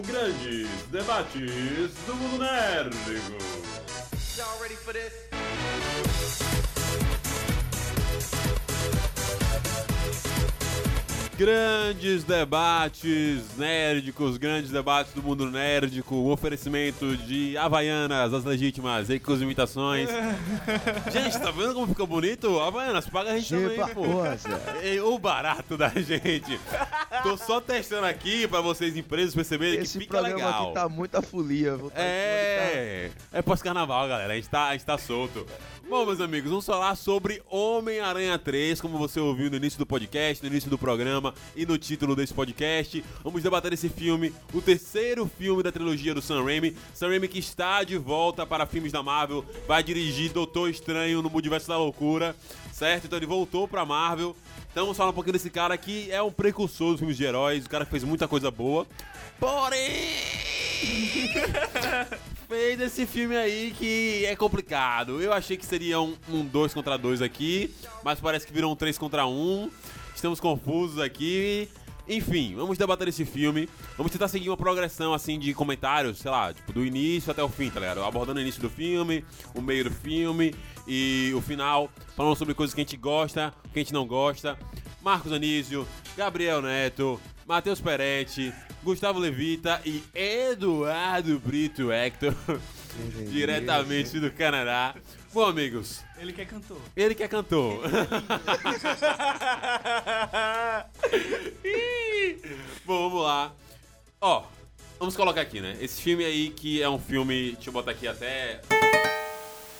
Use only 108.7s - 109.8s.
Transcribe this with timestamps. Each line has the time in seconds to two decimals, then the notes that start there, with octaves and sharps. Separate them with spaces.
108.71 A4
108.82 A4
108.93 D#5
109.04 G5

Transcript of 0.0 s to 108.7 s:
Grandes Debates do Mundo Nérdico. Grandes debates nerdicos, grandes debates do mundo nerdico, um oferecimento de Havaianas, as legítimas, e com as imitações. gente, tá vendo como ficou bonito? Havaianas, paga a gente também, Tipo pô. o barato da gente. Tô só testando aqui pra vocês, empresas, perceberem Esse que fica programa legal. aqui tá muita folia. vou tá- É, é pós-carnaval, galera. A gente, tá, a gente tá solto. Bom, meus amigos, vamos falar sobre Homem-Aranha 3, como você ouviu no início do podcast, no início do programa e no título desse podcast. Vamos debater esse filme, o terceiro filme da trilogia do Sam Raimi. Sam Raimi que está de volta para filmes da Marvel, vai dirigir Doutor Estranho no Multiverso da Loucura, certo? Então ele voltou pra Marvel. Então vamos falar um pouquinho desse cara que é um precursor dos filmes de heróis, o cara que fez muita coisa boa. Porém, fez esse filme aí que é complicado. Eu achei que seria um 2 contra 2 aqui, mas parece que virou um 3 contra 1. Um. Estamos confusos aqui. Enfim, vamos debater esse filme. Vamos tentar seguir uma progressão assim de comentários, sei lá, tipo, do início até o fim, tá ligado? Abordando o início do filme, o meio do filme e o final, falando sobre coisas que a gente gosta, que a gente não gosta. Marcos Anísio, Gabriel Neto, Matheus Peretti, Gustavo Levita e Eduardo Brito Hector, diretamente do Canadá. Bom, amigos, Ele que é cantor. ele que é cantor. Bom, vamos lá. Ó, vamos colocar aqui, né? Esse filme aí que é um filme. Deixa eu botar aqui até